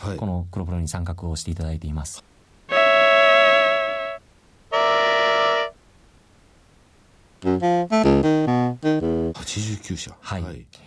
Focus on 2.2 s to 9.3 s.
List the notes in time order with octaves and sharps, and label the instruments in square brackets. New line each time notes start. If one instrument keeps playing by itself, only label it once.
[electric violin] C#5 E5
[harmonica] A#4 D5 E5
[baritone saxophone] F#2
F3
A3
C#2
D#3
B2
D#3
E2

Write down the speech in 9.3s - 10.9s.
89社はい。はい、